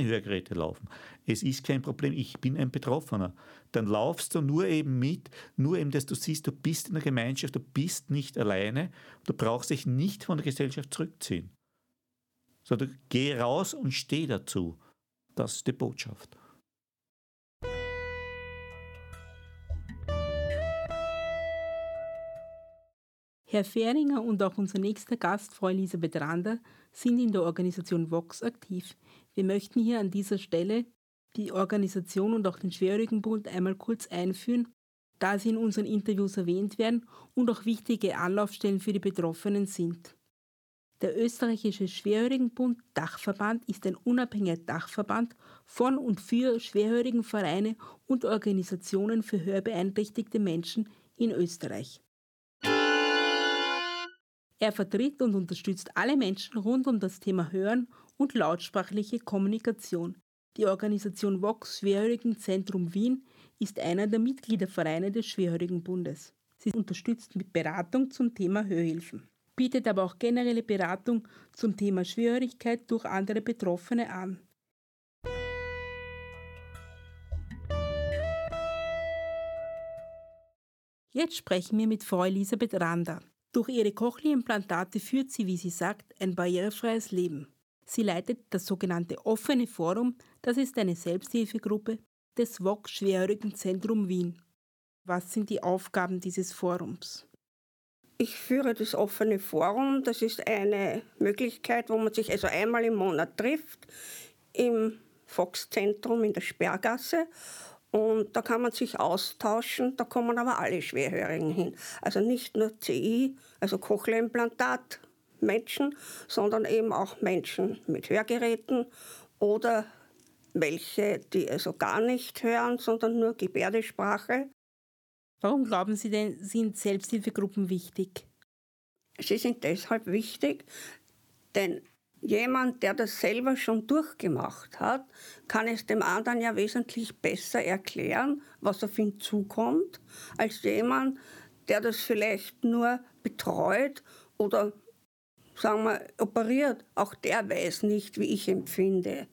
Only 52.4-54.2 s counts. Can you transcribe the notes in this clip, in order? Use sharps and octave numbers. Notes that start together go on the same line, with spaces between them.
C#4 D4 F4 G4 A4 B4 F#6